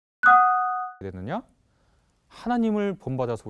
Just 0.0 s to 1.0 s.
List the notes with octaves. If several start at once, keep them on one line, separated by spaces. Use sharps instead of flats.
F#5 D#6 F6 F#6